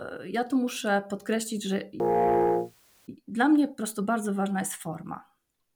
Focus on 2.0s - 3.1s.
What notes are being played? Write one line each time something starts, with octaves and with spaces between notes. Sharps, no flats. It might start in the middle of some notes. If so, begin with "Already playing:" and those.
Already playing: A#2 F3 A#3 F4 G#4